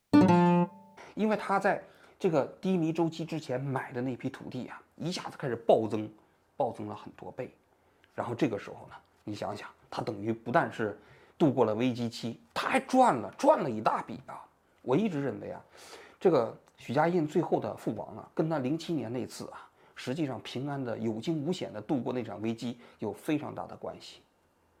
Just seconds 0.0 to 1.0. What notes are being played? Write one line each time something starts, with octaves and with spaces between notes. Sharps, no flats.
D4
F#3
F3